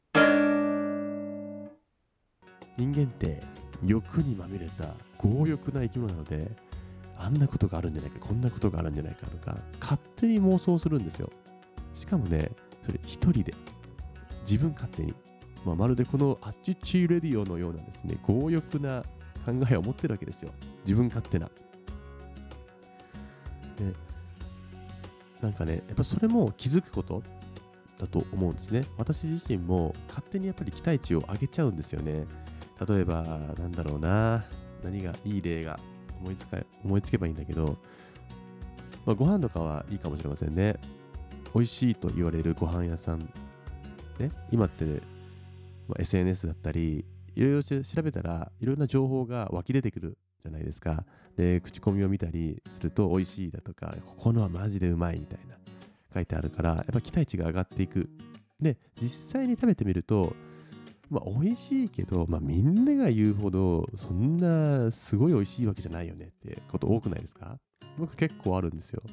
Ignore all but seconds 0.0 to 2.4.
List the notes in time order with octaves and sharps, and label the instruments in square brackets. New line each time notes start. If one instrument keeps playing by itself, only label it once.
[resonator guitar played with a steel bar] G#2 D4 A#4 C#5 D#5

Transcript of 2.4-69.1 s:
人間って欲にまみれた強欲な生き物なのであんなことがあるんじゃないかこんなことがあるんじゃないかとか勝手に妄想するんですよ。しかもねそれ一人で自分勝手に、まあ、まるでこのアッチチーレディオのようなですね強欲な考えを持ってるわけですよ。自分勝手な。でなんかねやっぱそれも気づくこと。だと思うんですね。私自身も勝手にやっぱり期待値を上げちゃうんですよね。例えば、なんだろうな、何がいい例が思いつか思いつけばいいんだけど、まあ、ご飯とかはいいかもしれませんね。美味しいと言われるご飯屋さん、ね、今って、まあ、SNS だったり、いろいろ調べたらいろんな情報が湧き出てくるじゃないですか。で、口コミを見たりすると美味しいだとか、ここのはマジでうまいみたいな。書いてあるから、やっぱ期待値が上がっていく。で、実際に食べてみると、まあ、美味しいけど、まあ、みんなが言うほど、そんなすごい美味しいわけじゃないよねってこと多くないですか？僕結構あるんですよ。